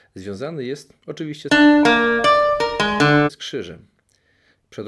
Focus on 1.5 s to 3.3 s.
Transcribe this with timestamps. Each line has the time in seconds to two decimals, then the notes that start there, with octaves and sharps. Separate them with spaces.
1.51 D4
1.85 A#3
2.24 D5
2.60 A#4
2.80 G#3
3.00 D3